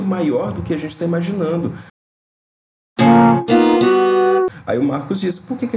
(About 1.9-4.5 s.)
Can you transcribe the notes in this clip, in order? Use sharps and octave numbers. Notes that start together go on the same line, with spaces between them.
A2 C#3 F3 A#3
A#3 B3 D#4 F4
G3 B3 F#4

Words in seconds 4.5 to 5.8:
Aí o Marcos diz: por que, que